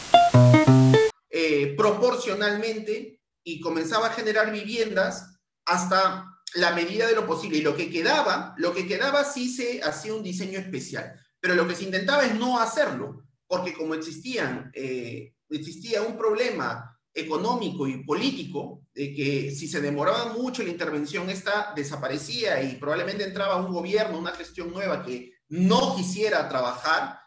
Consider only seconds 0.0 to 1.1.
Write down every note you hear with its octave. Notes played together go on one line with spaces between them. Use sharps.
F5
B2
D#4
C3
A4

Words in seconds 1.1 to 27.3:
eh, proporcionalmente y comenzaba a generar viviendas hasta la medida de lo posible. Y lo que quedaba, lo que quedaba sí se hacía un diseño especial. Pero lo que se intentaba es no hacerlo, porque como existían, eh, existía un problema económico y político, de que si se demoraba mucho la intervención, esta desaparecía y probablemente entraba un gobierno, una gestión nueva que no quisiera trabajar.